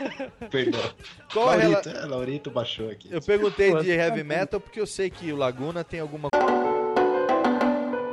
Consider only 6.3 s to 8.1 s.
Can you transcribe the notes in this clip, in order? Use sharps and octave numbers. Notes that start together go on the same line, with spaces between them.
D4 F#4
C4
B3 D4
A4
D4 F#4 B4
C5
C4 E4 D5
B3 D4
B3 D4 D5
B4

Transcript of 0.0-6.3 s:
Perdão. Qual rela... Laurito, é, Laurito baixou aqui. Eu perguntei Pô, de heavy tá metal porque eu sei que o Laguna tem alguma